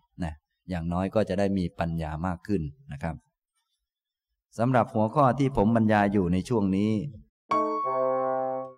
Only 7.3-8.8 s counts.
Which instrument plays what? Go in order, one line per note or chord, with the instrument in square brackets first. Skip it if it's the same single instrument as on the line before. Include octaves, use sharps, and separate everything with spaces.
[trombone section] A3 D#4 [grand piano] C#6
[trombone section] C3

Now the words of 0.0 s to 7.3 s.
นะอย่างน้อยก็จะได้มีปัญญามากขึ้นนะครับสำหรับหัวข้อที่ผมบรรยายอยู่ในช่วงนี้